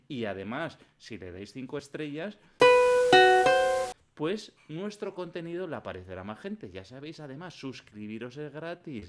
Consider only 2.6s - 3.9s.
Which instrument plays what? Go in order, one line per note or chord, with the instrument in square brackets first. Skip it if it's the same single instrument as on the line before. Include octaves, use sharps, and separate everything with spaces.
[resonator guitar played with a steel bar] B4
F#4
C5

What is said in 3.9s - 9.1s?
pues nuestro contenido le aparecerá más gente. Ya sabéis, además, suscribiros es gratis.